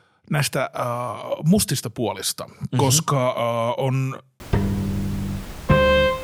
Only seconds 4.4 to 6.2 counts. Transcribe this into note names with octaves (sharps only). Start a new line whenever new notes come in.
D1 G2
D2 D3 G3 C5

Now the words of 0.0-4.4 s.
näistä uh, mustista puolista, Mhm. mm-hmm. koska uh, on,